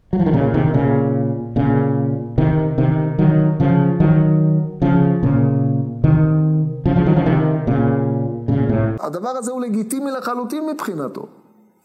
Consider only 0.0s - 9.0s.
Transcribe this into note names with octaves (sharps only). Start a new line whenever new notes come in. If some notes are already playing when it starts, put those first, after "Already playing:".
F#3
F3
D#3
A#2 C#3
C3 D#3
A#2 C#3
A#2 C#3
C3 D#3
C3 D#3
D#3 F#3
C#3 F3
D#3 F#3
C#3 F3
A#2 C#3
C3 D#3
C#3 F3
C#3 F3
D#3 F#3
C#3 F3
C3 D#3
A#2 C#3
A#2 C#3
A2 C3